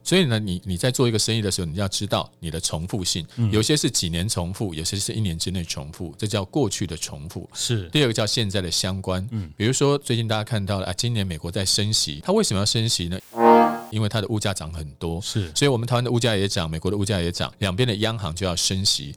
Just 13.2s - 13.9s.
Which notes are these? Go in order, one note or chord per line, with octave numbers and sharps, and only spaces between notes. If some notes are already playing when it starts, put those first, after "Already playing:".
A#2 D#3 A#3